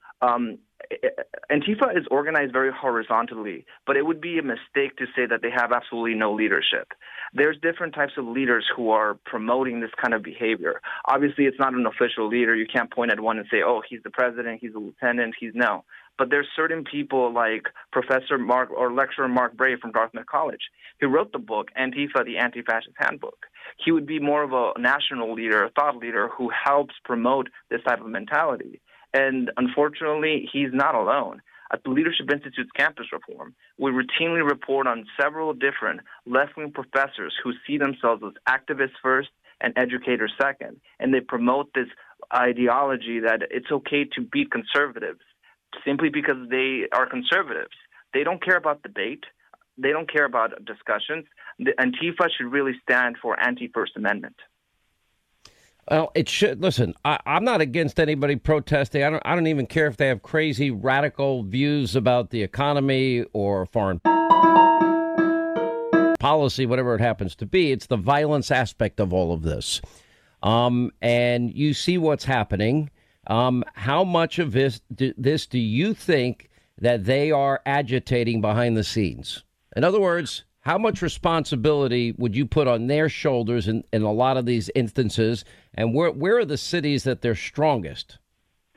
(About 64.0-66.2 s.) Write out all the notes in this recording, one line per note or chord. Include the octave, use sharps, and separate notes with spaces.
E4 A#5
B5
E4
A#5
E4
E4
A#4
E4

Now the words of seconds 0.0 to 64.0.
um, Antifa is organized very horizontally, but it would be a mistake to say that they have absolutely no leadership. There's different types of leaders who are promoting this kind of behavior. Obviously, it's not an official leader. You can't point at one and say, oh, he's the president, he's a lieutenant, he's no. But there's certain people like Professor Mark or lecturer Mark Bray from Dartmouth College. He wrote the book Antifa, the Anti-Fascist Handbook. He would be more of a national leader, a thought leader who helps promote this type of mentality. And unfortunately, he's not alone. At the Leadership Institute's campus reform, we routinely report on several different left wing professors who see themselves as activists first and educators second. And they promote this ideology that it's okay to beat conservatives simply because they are conservatives. They don't care about debate. They don't care about discussions. The Antifa should really stand for anti First Amendment. Well, it should. Listen, I, am not against anybody protesting. I don't. I don't even care if they have crazy radical views about the economy or foreign